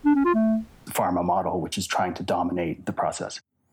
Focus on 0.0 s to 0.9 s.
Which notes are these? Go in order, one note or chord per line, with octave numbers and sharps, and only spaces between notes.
D4
C#4
F4
A3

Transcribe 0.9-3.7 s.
pharma model, which is trying to dominate the process.